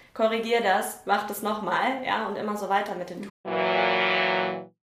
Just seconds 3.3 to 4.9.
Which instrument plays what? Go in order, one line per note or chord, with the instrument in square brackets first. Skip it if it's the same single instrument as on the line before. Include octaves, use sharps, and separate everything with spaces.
[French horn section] A#2 E3 F#3